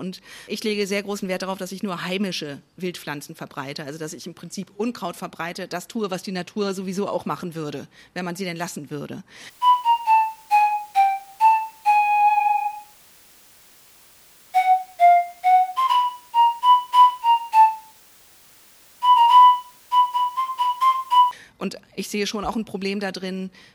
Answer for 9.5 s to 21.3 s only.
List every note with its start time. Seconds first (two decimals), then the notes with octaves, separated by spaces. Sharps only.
9.62 B5
9.84 A#5
10.06 A5
10.51 G#5
10.95 G5
11.40 A5
11.86 G#5
14.54 F#5
14.99 F5
15.44 F#5
15.77 C6
15.89 B5
16.34 A#5
16.63 B5
16.93 B5
17.23 A#5
17.53 A5
19.02 B5
19.16 A#5
19.28 B5
19.92 B5
20.14 B5
20.36 C6
20.59 B5
20.81 C6
21.11 B5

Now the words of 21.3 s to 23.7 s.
Und ich sehe schon auch ein Problem da drin,